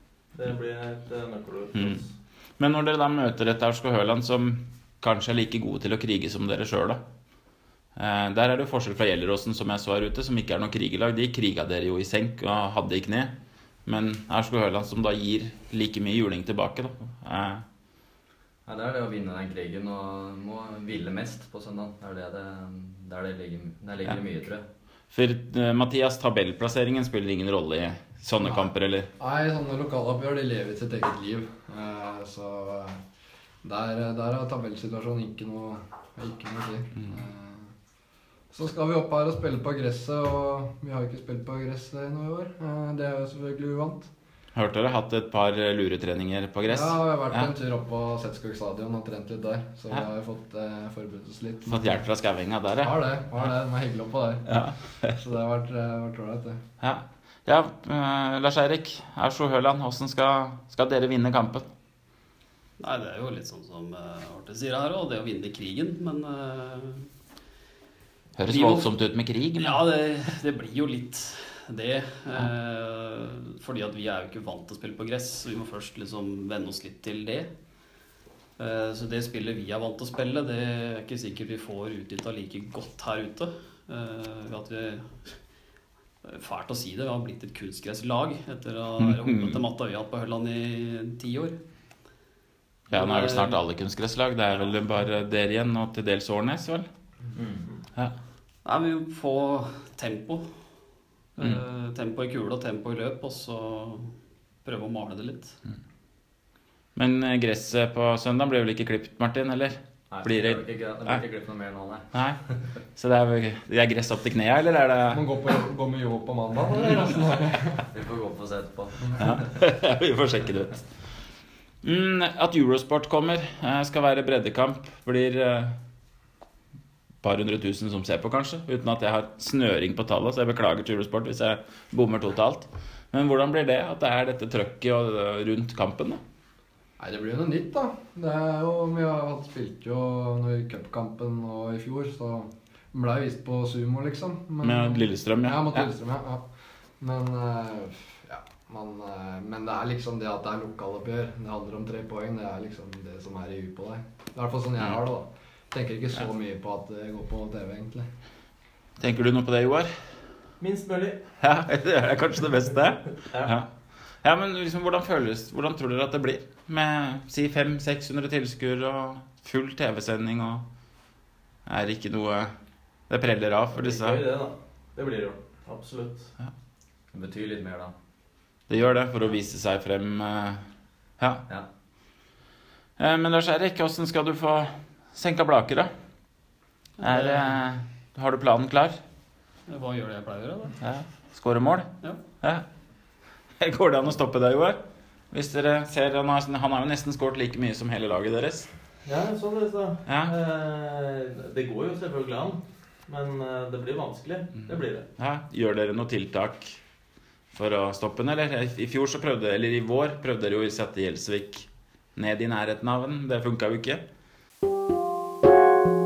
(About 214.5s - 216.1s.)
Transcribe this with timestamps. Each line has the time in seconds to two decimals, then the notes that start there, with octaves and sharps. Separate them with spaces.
214.63 G4
214.89 F4
215.43 F4 F#4 G#4 C#5
215.85 F3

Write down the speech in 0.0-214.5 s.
Det blir et eh, nøkkelord Mm. oss. Men når dere da møter et Aurskog Høland som kanskje er like gode til å krige som dere sjøl, da. Eh, der er det jo forskjell fra Gjelleråsen, som jeg så her ute, som ikke er noe krigerlag. De kriga dere jo i senk og hadde i kne. Men Aurskog Høland som da gir like mye juling tilbake, da. Eh, Nei, det er det å vinne den krigen og må ville mest på søndag. Det er det det, der det ligger, der ligger ja. mye, tror jeg. for eh, Mathias, tabellplasseringen spiller ingen rolle i sånne Nei. kamper, eller? Nei, sånne lokaloppgjør de lever sitt eget liv. Eh, så der, der er tabellsituasjonen ikke noe, ikke noe å si. Eh, så skal vi opp her og spille på gresset, og vi har ikke spilt på gresset i i år. Eh, det er jo selvfølgelig uvant. Hørte dere hatt et par eh, luretreninger på gress? Ja, vi har vært Ja. en tur opp på Setskog stadion og trent litt der. Så vi har jo fått eh, forberedt oss litt. Fått hjelp fra skauinga der, ja. Har det. har det, De er hyggelige oppå der. ja. Så det har vært eh, vært ålreit, det. Ja, ja eh, Lars Eirik. Aurskog Høland, hvordan skal, skal dere vinne kampen? Nei, det er jo litt sånn som Arte sier her òg, det å vinne krigen. Men eh, Høres Vi voldsomt ut med krig. Men... ja, det, det blir jo litt det. eh, fordi at vi er jo ikke vant til å spille på gress, så vi må først liksom venne oss litt til det. Eh, så det spillet vi er vant til å spille, det er ikke sikkert vi får utnytta like godt her ute. Eh, at vi Fælt å si det, vi har blitt et kunstgresslag etter å ha hoppet til matta har på Hølland i ti år. Ja, nå er vel snart alle kunstgresslag. Det er vel bare dere igjen, og til dels Årnes, vel? Ja. Nei, vi må få tempo. Mm. Uh, tempo i kule og tempo i løp, og så prøve å male det litt. Men eh, gresset på søndag blir vel ikke klipt, Martin? eller? Nei, Blir det- ikke, det blir ikke glipp noe mer nå, nei. Nei? Så det er, det er gress opp til knærne, eller er det Man går, på, går med jobb på mandag, eller er? Vi får gå på og se etterpå. Ja, vi får sjekke det ut. Mm, at Eurosport kommer, eh, skal være breddekamp, blir par hundre tusen som ser på, kanskje. Uten at jeg har snøring på tallet, så jeg beklager til Eurosport hvis jeg bommer totalt. Men hvordan blir det at det er dette trøkket eh, rundt kampen? da? Nei, det blir jo noe nytt, da. Det er jo, Vi har spilt jo noe i cupkampen og i fjor, så ble jeg vist på sumo, liksom. Men- Med Lillestrøm, ja. Ja, mot. Lillestrøm, ja. ja. Men eh, ja, man, eh, men det er liksom det at det er lokaloppgjør. Det handler om tre poeng. Det er liksom det som er i huet på deg. Det er i hvert fall sånn jeg har det, da. Tenker ikke så mye på at det går på TV, egentlig. Tenker du noe på det, Joar? Minst mulig. Ja, det er kanskje det beste. Ja. Ja. Ja, men liksom, hvordan føles Hvordan tror dere at det blir? Med si 500-600 tilskuere og full TV-sending og Er ikke noe Det preller av for disse? Det blir det, da. Det blir det jo. Absolutt. Det betyr litt mer, da. Det gjør det for å vise seg frem. eh, Ja. Ja. Eh, Men Lars Erik, åssen skal du få senka blaker, da? Er, eh, har du planen klar? Hva gjør det jeg pleier å gjøre? da? Ja. Skåre mål? Ja. ja. Går det an å stoppe deg, Joar? Hvis dere ser, han har, han har jo nesten skåret like mye som hele laget deres. Ja, sånn det, så. Ja. Eh, det går jo selvfølgelig an, men eh, det blir vanskelig. Det blir det. Ja, gjør dere noe tiltak for å stoppe den, eller? I fjor så prøvde, eller i vår prøvde dere jo å sette Gjelsvik ned i nærheten av den. Det funka jo ikke.